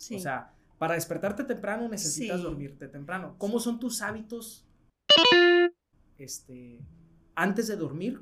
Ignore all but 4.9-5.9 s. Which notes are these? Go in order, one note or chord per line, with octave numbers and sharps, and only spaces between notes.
D5
E4
B4
F4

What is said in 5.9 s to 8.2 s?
este, antes de dormir?